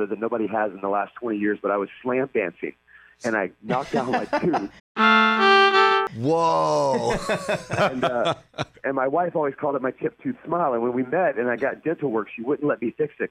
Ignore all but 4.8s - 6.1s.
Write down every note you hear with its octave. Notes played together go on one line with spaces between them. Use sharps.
A3 F5
G4
G4 A4